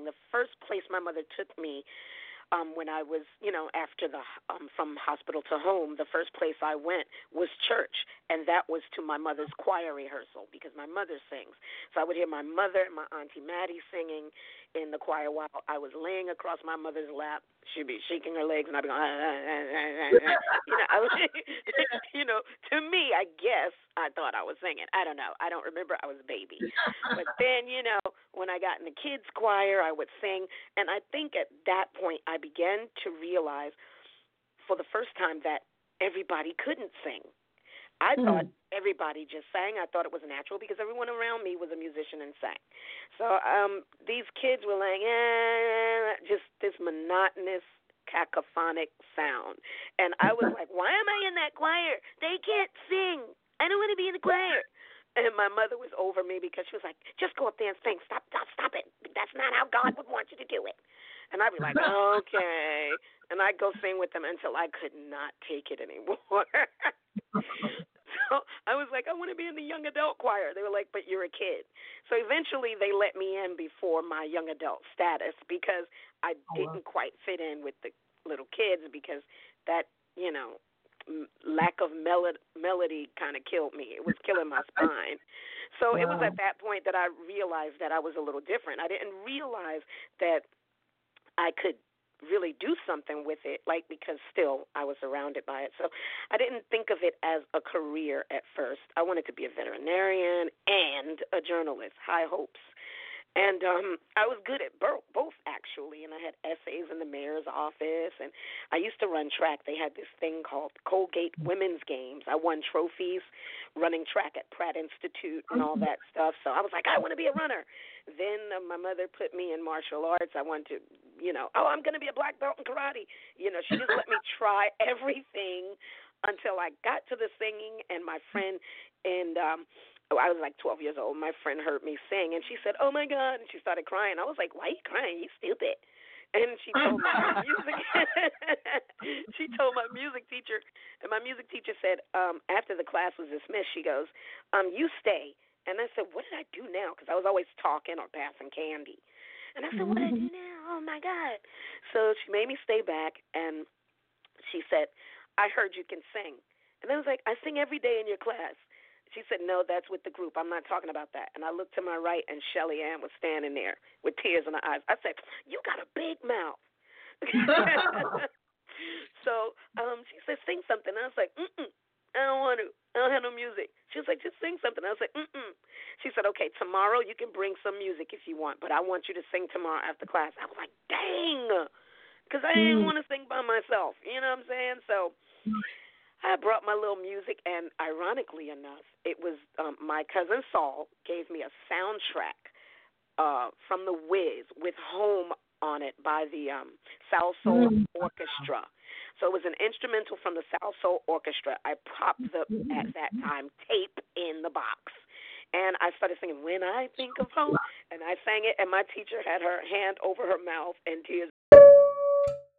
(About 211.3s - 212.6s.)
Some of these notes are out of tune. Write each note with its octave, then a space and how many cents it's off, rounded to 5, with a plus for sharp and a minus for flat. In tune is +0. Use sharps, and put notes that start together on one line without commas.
C#5 +40